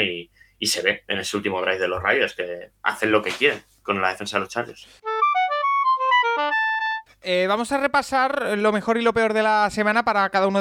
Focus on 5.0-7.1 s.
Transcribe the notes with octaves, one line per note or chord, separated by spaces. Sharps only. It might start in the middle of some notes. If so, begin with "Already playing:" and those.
A4
D6
F#5
D5
C#6
C6
C5
B5
A#4
D4
A5
A5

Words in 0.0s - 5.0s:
Y, y se ve en ese último drive de los Raiders que hacen lo que quieren con la defensa de los Chargers.